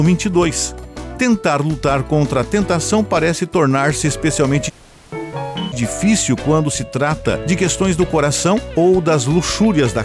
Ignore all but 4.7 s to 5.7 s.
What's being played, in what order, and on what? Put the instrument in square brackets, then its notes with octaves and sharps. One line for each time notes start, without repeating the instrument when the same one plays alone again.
[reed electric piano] D#3 E4 [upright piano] A4
[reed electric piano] C#3 C#5 [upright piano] A#4 G#5
[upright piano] D2 A#4 F#7 [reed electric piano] F3 G#3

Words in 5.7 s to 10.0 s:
difícil quando se trata de questões do coração ou das luxúrias da